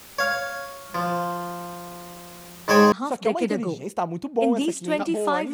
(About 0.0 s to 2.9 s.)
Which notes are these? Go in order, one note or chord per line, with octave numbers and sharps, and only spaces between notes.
C#5 F5
F3
G#2 G#3 C5 C#5 G5 C#6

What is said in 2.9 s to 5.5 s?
half é uma decade ago. tá muito bom In essa these aqui. hein? Tá boa, 25